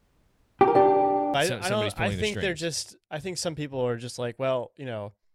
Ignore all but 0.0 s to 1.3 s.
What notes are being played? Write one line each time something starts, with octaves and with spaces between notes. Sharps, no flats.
G4
A#4
D4 G4